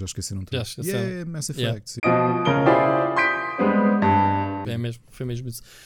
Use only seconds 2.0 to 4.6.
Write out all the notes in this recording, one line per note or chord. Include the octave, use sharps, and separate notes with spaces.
B2 F3 F4 D#5 D#6 D7
C#3 A#4 D7 G7
E4 F4 G4 G#4 C5 D5
C6 D#6 G6 B6 D7
G3 G#3 B3 C4
G2